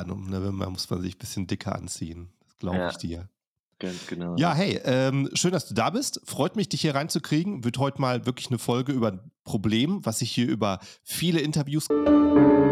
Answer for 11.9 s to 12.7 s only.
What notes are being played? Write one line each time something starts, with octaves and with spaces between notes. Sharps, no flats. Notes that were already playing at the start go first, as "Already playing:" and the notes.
Already playing: D4 A4
D4
C#3